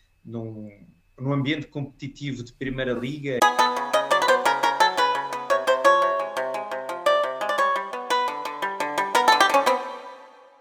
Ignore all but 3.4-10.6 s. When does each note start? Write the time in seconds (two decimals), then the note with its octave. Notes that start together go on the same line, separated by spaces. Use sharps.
3.42 B3 G#4
3.59 B3 A4
3.76 C#3
3.93 C#3 D#5
4.11 F#3 D5
4.22 B4
4.28 B3 C5
4.45 C#3 A#4
4.63 C#3 A#4
4.80 F#3 A4
4.97 C#3 B4
5.15 C#3
5.33 B3
5.50 C3 C#5
5.67 C3 C5
5.84 F3 C#5
6.02 C3
6.19 G#3
6.37 C3
6.54 G#3
6.71 C3
6.89 F3
7.06 C3 D5
7.23 C3
7.41 G#3
7.49 D5
7.58 G3 C#5
7.76 G3
7.93 B3
8.10 B3 B4
8.28 D3
8.45 D3
8.62 G3
8.80 D3
8.98 G3
9.15 B3 A#4
9.28 A4
9.32 D3
9.40 G4
9.50 D3 C#4
9.66 B3 C4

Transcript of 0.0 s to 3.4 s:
num, num ambiente competitivo de primeira liga